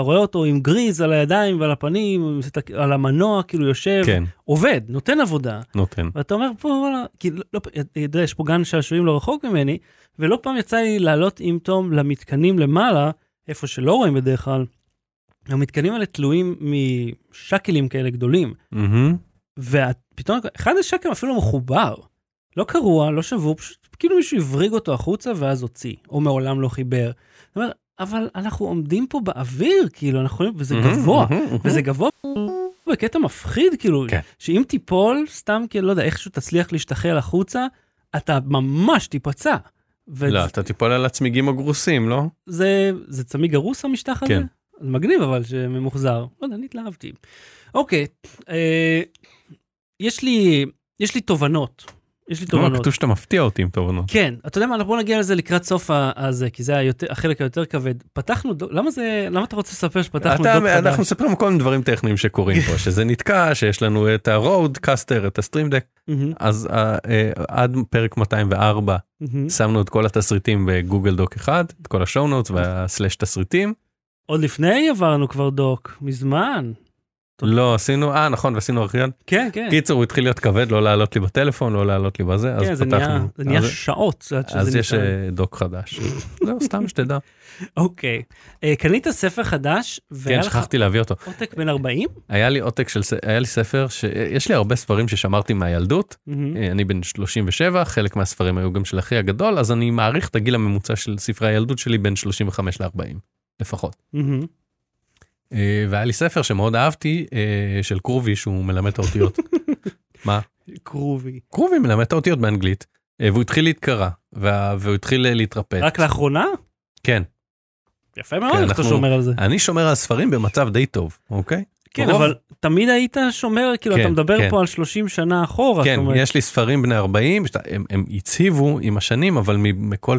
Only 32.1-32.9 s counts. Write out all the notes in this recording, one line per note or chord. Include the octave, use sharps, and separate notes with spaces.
C#4
G#3
F#4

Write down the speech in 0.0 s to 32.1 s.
רואה אותו עם גריז על הידיים ועל הפנים, על המנוע, כאילו יושב, כן, עובד, נותן עבודה. נותן. ואתה אומר פה, וואלה, כי לא, יודע, יש פה גן שעשועים לא רחוק ממני, ולא פעם יצא לי לעלות עם תום למתקנים למעלה, איפה שלא רואים בדרך כלל. המתקנים האלה תלויים משקלים כאלה גדולים, מהמם. ופתאום אחד השקלים אפילו מחובר. לא קרוע, לא שבור, פשוט כאילו מישהו הבריג אותו החוצה ואז הוציא, או מעולם לא חיבר. זאת אומרת, אבל אנחנו עומדים פה באוויר, כאילו, אנחנו יכולים, וזה גבוה. וזה גבוה